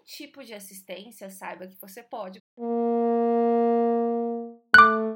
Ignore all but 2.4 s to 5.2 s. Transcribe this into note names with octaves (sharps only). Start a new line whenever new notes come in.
A#3
A3 D6 F#6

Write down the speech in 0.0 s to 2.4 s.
tipo de assistência, saiba que você pode